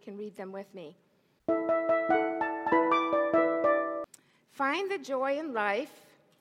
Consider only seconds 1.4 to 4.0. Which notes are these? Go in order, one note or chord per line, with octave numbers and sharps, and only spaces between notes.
E4 A4 E5
E5
E5
E4 A4 F#5
A5
A5
E4 B4 B5
D6
D5
E4 B4 E5
D5